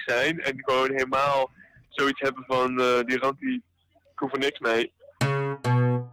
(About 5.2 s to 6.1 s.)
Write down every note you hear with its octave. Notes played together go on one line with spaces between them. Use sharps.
C#3
B2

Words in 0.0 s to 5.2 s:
zijn en gewoon helemaal zoiets hebben van eh, die rand die ik hoef er niks mee.